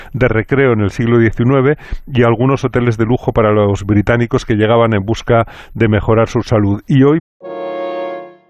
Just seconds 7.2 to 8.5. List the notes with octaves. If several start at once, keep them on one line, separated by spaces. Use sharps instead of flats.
A2 D#3 F#3 F4 A#4 C#5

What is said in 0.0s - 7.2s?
de recreo en el siglo XIX y algunos hoteles de lujo para los británicos que llegaban en busca de mejorar su salud. Y hoy,